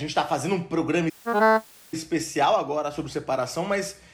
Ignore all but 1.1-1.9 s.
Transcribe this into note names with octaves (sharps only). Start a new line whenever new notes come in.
A#3
G#3
A3